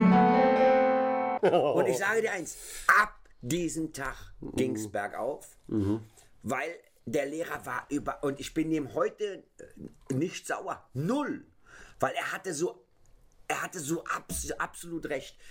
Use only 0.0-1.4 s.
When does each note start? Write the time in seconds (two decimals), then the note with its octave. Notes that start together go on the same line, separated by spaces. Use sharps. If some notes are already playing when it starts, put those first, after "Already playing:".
Already playing: D3 F#3 A3 A#3
0.11 B3
0.33 C4
0.56 C4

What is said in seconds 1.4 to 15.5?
Und ich sage dir eins, ab diesem Tag ging es bergauf, weil der Lehrer war über, und ich bin ihm heute äh, nicht sauer, null, weil er hatte so, er hatte so abs absolut recht.